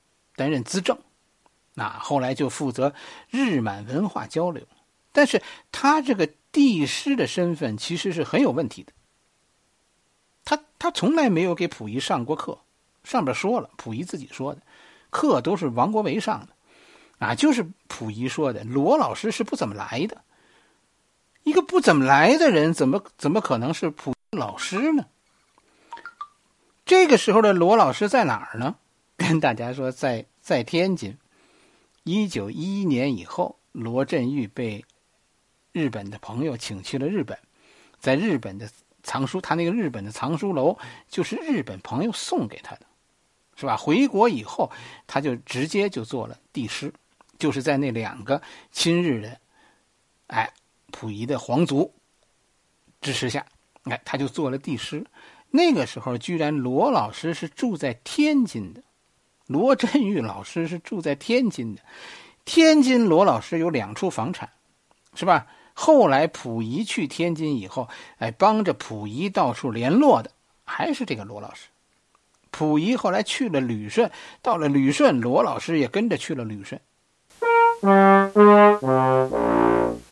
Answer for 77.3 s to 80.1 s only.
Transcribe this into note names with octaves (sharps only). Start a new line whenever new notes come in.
A#4
G3
G#3
C3
A#1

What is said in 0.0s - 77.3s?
担任资政，那后来就负责日满文化交流。但是他这个帝师的身份其实是很有问题的，他他从来没有给溥仪上过课。上边说了，溥仪自己说的，课都是王国维上的，啊，就是溥仪说的。罗老师是不怎么来的，一个不怎么来的人，怎么怎么可能是溥仪老师呢？这个时候的罗老师在哪儿呢？跟大家说，在在天津。一九一一年以后，罗振玉被日本的朋友请去了日本，在日本的藏书，他那个日本的藏书楼就是日本朋友送给他的。是吧？回国以后，他就直接就做了帝师，就是在那两个亲日的，哎，溥仪的皇族支持下，哎，他就做了帝师。那个时候，居然罗老师是住在天津的，罗振玉老师是住在天津的。天津罗老师有两处房产，是吧？后来溥仪去天津以后，哎，帮着溥仪到处联络的还是这个罗老师。溥仪后来去了旅顺，到了旅顺，罗老师也跟着去了旅顺。